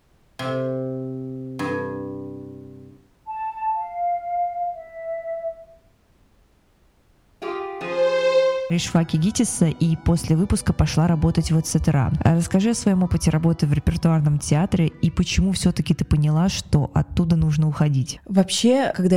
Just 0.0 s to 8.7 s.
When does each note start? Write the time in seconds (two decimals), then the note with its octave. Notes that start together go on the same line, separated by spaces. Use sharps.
0.39 C3
1.59 G2
3.27 A5
3.74 F5
4.74 E5
7.42 F4 G4 G#4
7.81 F3 G#4 C5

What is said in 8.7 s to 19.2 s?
решфаке ГИТИСа и после выпуска пошла работать в ЭЦТРА. Расскажи о своем опыте работы в репертуарном театре и почему все-таки ты поняла, что оттуда нужно уходить. Вообще, когда